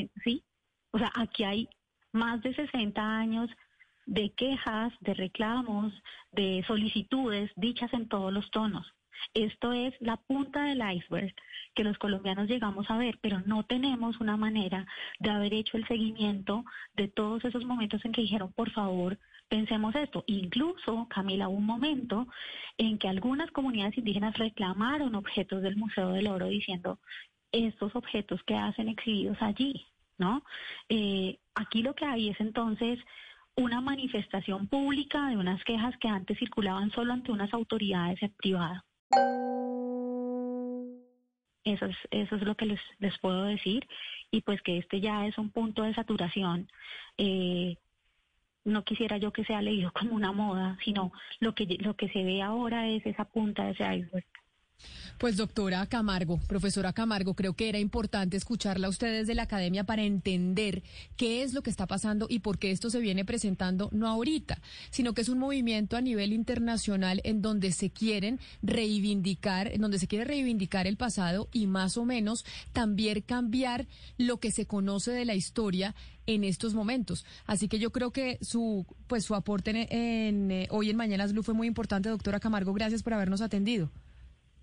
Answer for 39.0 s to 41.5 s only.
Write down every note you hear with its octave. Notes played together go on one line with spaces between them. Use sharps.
B3 C#5 G5